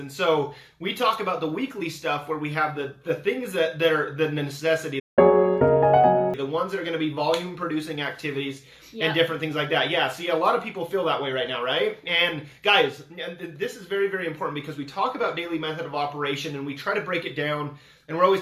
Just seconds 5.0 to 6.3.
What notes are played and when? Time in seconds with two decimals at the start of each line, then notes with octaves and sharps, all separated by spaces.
5.18 F#3 G#4 C#5
5.61 C#3 A#4 D#5
5.82 D#5 G#5
5.94 F#5
6.03 F#3 D#5 G#5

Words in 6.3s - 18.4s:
the ones that are going to be volume producing activities and different things like that. Yeah see a lot of people feel that way right now right? And guys this is very very important because we talk about daily method of operation and we try to break it down and we're always